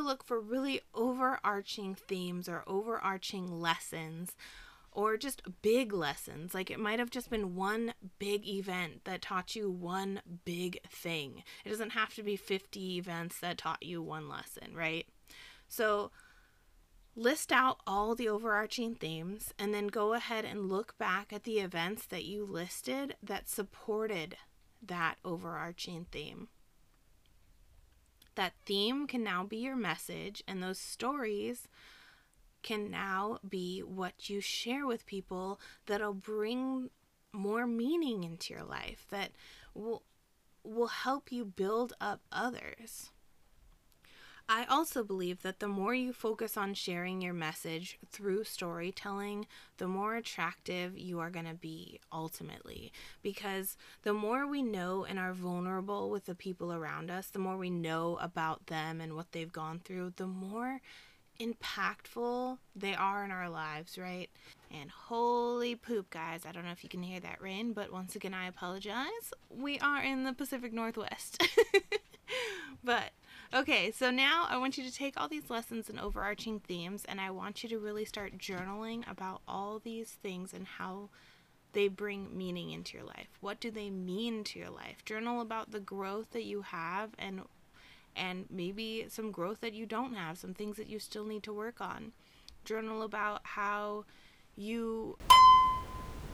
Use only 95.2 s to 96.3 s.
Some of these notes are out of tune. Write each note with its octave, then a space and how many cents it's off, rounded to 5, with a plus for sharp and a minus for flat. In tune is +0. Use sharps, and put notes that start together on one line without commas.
C6 -35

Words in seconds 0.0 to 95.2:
look for really overarching themes or overarching lessons or just big lessons. Like it might have just been one big event that taught you one big thing. It doesn't have to be 50 events that taught you one lesson, right? So list out all the overarching themes and then go ahead and look back at the events that you listed that supported that overarching theme. That theme can now be your message, and those stories can now be what you share with people that'll bring more meaning into your life that will will help you build up others. I also believe that the more you focus on sharing your message through storytelling, the more attractive you are going to be ultimately. Because the more we know and are vulnerable with the people around us, the more we know about them and what they've gone through, the more impactful they are in our lives, right? And holy poop, guys, I don't know if you can hear that rain, but once again, I apologize. We are in the Pacific Northwest. but okay, so now I want you to take all these lessons and overarching themes, and I want you to really start journaling about all these things and how they bring meaning into your life. What do they mean to your life? Journal about the growth that you have and and maybe some growth that you don't have, some things that you still need to work on. Journal about how you